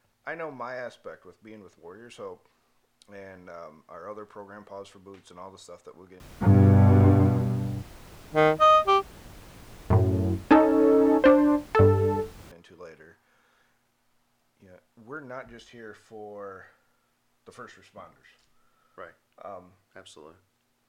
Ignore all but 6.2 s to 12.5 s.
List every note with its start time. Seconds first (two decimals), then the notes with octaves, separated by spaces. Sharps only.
6.43 G2 B2
8.34 D#3
8.61 D#5
8.88 G4
9.90 F#2 A2
10.51 C#4 D#4 A4
11.24 D4 C5
11.75 G2 A4